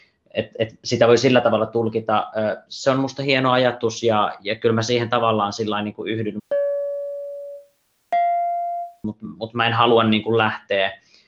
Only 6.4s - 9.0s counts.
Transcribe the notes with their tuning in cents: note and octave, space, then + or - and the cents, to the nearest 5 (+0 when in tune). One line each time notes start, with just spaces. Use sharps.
C#5 +45
F5 -10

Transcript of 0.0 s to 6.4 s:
Et, et sitä voi sillä tavalla tulkita. Se on minusta hieno ajatus ja, ja kyllä mä siihen tavallaan sillä niin kuin yhdyn,